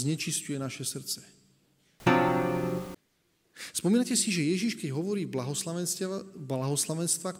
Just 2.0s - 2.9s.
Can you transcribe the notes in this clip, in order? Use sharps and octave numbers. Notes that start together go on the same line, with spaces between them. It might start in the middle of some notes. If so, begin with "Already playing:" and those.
C3 F3 F#3 C4 D4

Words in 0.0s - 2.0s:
znečistuje naše srdce.